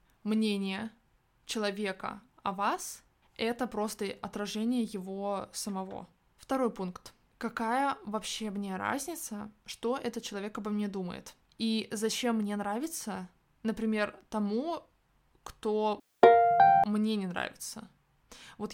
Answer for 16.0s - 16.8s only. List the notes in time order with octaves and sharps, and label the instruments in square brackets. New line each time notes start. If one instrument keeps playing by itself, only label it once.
[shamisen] A#4 [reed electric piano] F5
[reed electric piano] G5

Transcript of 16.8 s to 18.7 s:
мне не нравится? Вот